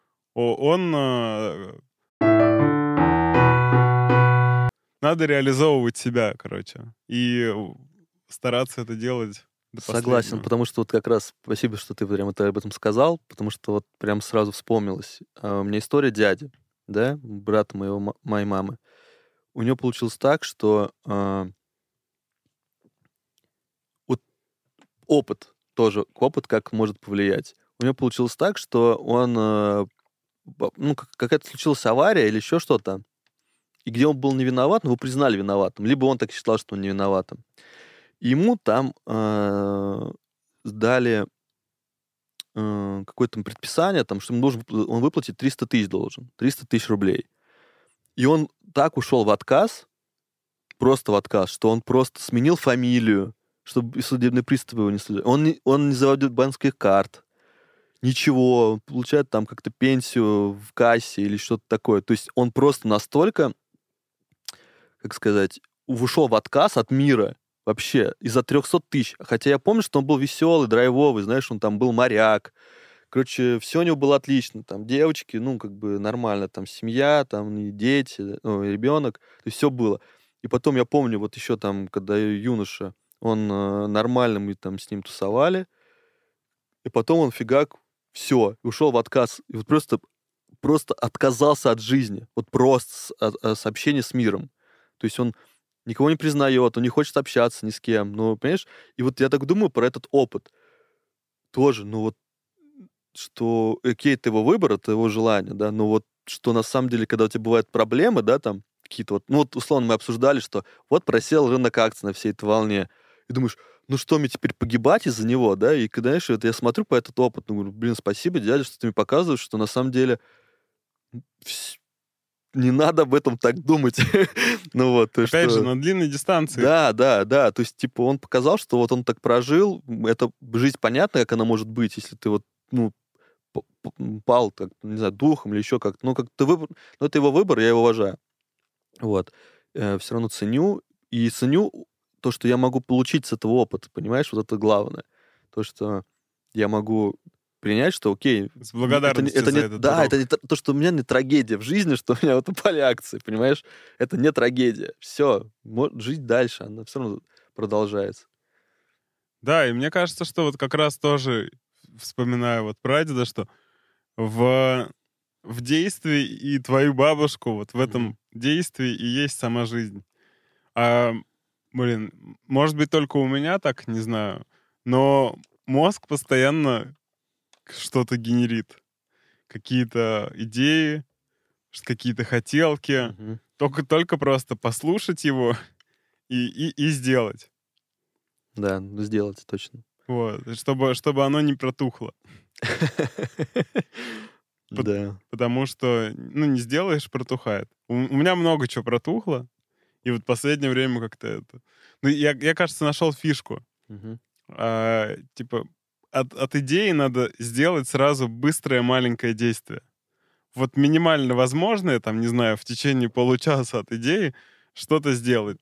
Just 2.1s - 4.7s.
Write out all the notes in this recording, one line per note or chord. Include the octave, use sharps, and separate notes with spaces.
A2 E5
D5
D3
E2
B2 B4
B2
B2 B4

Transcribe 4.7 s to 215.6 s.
Надо реализовывать себя, короче, и стараться это делать Согласен, потому что вот как раз спасибо, что ты прям это об этом сказал, потому что вот прям сразу вспомнилось. А, У меня история дяди, да, брата моего, моей мамы. У него получилось так, что а, вот опыт тоже, опыт как может повлиять. У него получилось так, что он, ба- ну, как- какая-то случилась авария или еще что-то, и где он был не виноват, но его признали виноватым. Либо он так считал, что он не виноватым. Ему там э, дали э, какое-то предписание, там, что ему должен, он выплатить 300 тысяч должен, 300 тысяч рублей. И он так ушел в отказ, просто в отказ, что он просто сменил фамилию, чтобы судебные приставы его не следили. Он не, он не заводит банковских карт, ничего, получает там как-то пенсию в кассе или что-то такое. То есть он просто настолько, как сказать, ушел в отказ от мира вообще из-за 300 тысяч. Хотя я помню, что он был веселый, драйвовый, знаешь, он там был моряк. Короче, все у него было отлично. Там девочки, ну, как бы нормально, там семья, там и дети, ну, и ребенок. То есть все было. И потом я помню, вот еще там, когда юноша, он э, нормально, мы там с ним тусовали, и потом он фигак, все, ушел в отказ. И вот просто, просто отказался от жизни. Вот просто с, от- от- с общения с миром. То есть он никого не признает, он не хочет общаться ни с кем. Ну, понимаешь? И вот я так думаю про этот опыт. Тоже, ну вот, что, окей, это его выбор, это его желание, да, но вот что на самом деле, когда у тебя бывают проблемы, да, там, какие-то вот, ну вот, условно, мы обсуждали, что вот просел рынок акций на всей этой волне, и думаешь, ну что, мне теперь погибать из-за него, да, и знаешь, это я смотрю по этот опыт, ну, говорю, блин, спасибо, дядя, что ты мне показываешь, что на самом деле не надо об этом так думать. ну вот, Опять что- же, на длинной дистанции. да, да, да. То есть, типа, он показал, что вот он так прожил. Это жизнь понятна, как она может быть, если ты вот, ну, пал, так, не знаю, духом или еще как-то. Ну, как ты выбор... Ну, это его выбор, я его уважаю. Вот. все равно ценю. И ценю то, что я могу получить с этого опыта, понимаешь? Вот это главное. То, что я могу принять, что окей, С благодарностью это, не- за это не- этот Да, урок. это не то, то, что у меня не трагедия в жизни, что у меня вот упали акции, понимаешь? Это не трагедия. Все, жить дальше, она все равно продолжается. Да, и мне кажется, что вот как раз тоже, вспоминая вот прадеда, что в, в действии и твою бабушку, вот в этом Мгм. действии и есть сама жизнь. А, блин, может быть, только у меня так, не знаю, но мозг постоянно что-то генерит. Какие-то идеи, какие-то хотелки. Мгм. Только, только просто послушать его и, и, и сделать. Да, ну, сделать точно. Вот, чтобы, чтобы оно не протухло. Да. Потому что, ну, не сделаешь, протухает. У меня много чего протухло, и вот последнее время как-то это... Ну, я, я кажется, нашел фишку. Мгм. А, типа, от, от идеи надо сделать сразу быстрое маленькое действие. Вот минимально возможное, там, не знаю, в течение получаса от идеи что-то сделать.